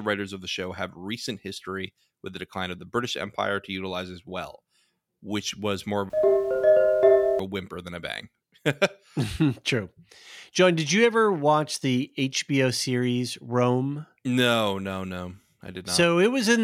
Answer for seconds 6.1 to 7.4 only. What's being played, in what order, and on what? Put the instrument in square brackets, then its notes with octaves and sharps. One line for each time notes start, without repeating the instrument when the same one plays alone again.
[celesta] D#5
G4 E5
C5
D#5
C5
G4 E5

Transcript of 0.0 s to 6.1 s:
writers of the show have recent history with the decline of the British Empire to utilize as well, which was more of